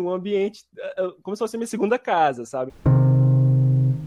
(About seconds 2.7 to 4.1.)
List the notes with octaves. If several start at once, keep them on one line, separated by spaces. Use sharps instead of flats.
C3 D#3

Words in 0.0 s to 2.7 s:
um ambiente, eh, eh, como se fosse minha segunda casa, sabe?